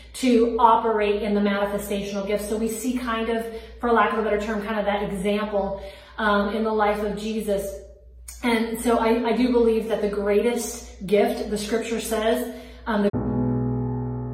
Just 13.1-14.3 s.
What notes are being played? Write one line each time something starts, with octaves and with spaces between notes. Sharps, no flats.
B1 B2 G#3